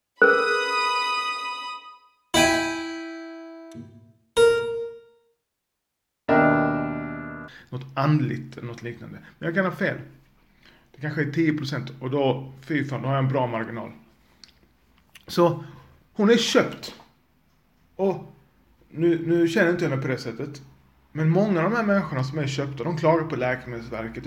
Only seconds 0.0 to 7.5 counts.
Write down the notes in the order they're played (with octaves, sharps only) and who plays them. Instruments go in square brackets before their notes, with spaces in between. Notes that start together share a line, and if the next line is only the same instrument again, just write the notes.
[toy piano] G#4 A#4 B4 [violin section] B5 D#6 [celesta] F#6
[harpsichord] E4 E5 G5 G#5
A#4
[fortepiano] D#2 B2 D4 A#4 E5 G5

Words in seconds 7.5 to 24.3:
något andligt eller något liknande. Men jag kan ha fel. Det kanske är 10% och då, fy fan, då har jag en bra marginal. Så hon är köpt. Och nu, nu känner inte jag henne på det sättet. Men många av de här människorna som är köpta, de klagar på Läkemedelsverket.